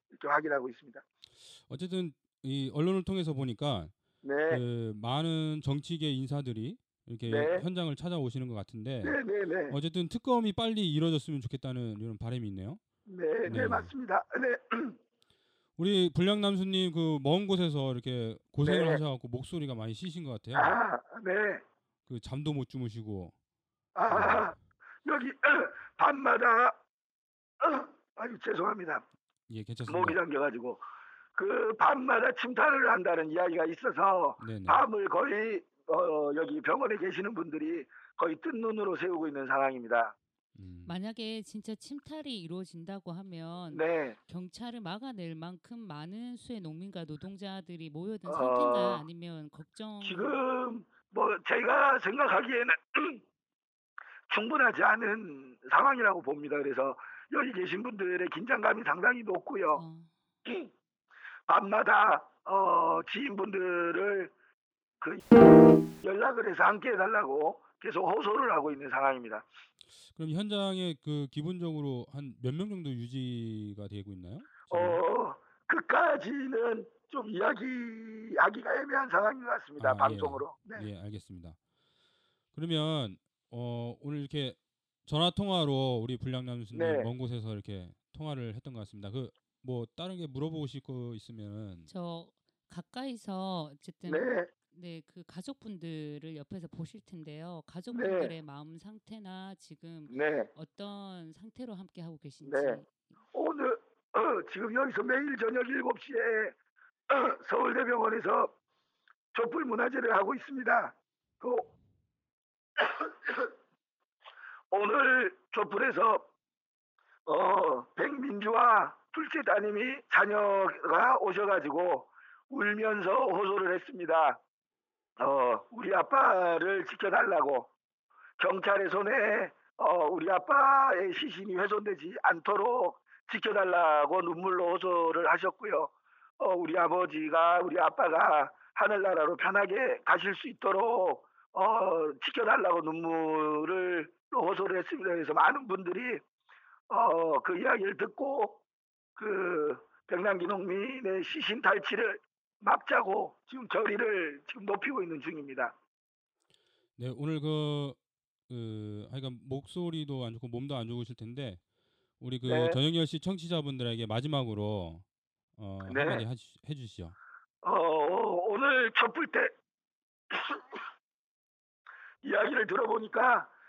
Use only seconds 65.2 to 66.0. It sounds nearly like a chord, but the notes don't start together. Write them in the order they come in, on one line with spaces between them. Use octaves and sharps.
A#3 G4 E3 D#4